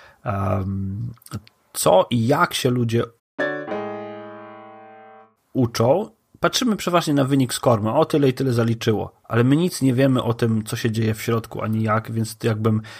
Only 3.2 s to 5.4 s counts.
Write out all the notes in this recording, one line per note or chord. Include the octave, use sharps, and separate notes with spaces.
D3 F#4 C#5 D5 G#6 A6
A2 G#3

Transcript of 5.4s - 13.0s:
uczą. Patrzymy przeważnie na wynik skormy, o tyle i tyle zaliczyło, ale my nic nie wiemy o tym, co się dzieje w środku, ani jak, więc jakbym,